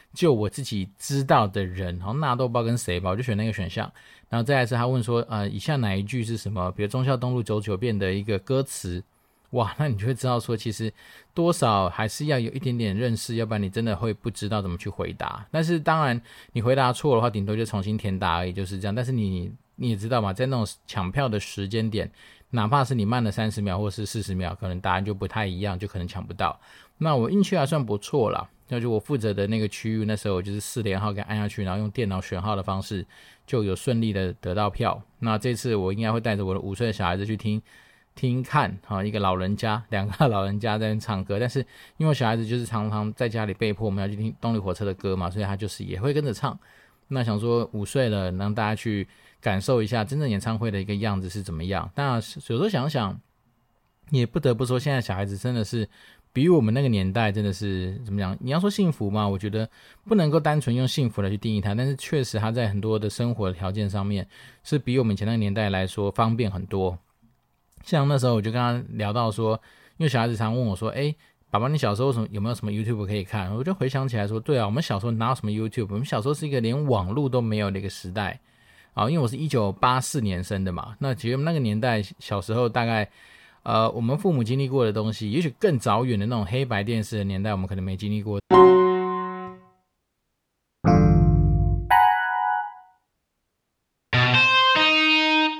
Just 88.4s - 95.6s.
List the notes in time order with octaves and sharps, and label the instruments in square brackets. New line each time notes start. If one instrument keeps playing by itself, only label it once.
[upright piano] F#3 F#4 C6
[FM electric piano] A1 E2 G2 D3 F4
F#5 G#5 A#5 B5 F#6
[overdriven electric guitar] B2
C5
D#4